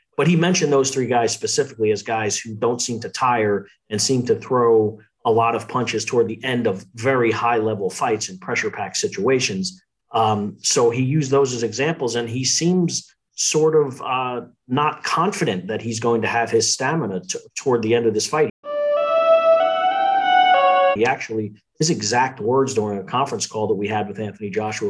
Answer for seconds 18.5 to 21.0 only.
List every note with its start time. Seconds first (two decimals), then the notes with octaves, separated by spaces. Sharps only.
18.66 D5
18.97 E5
19.60 F#5
19.91 G5
20.23 F#5
20.54 C#5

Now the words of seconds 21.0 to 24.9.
He actually, his exact words during a conference call that we had with Anthony Joshua